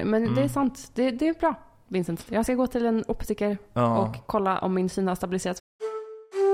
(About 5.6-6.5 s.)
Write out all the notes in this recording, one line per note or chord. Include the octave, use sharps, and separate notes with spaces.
A4
G4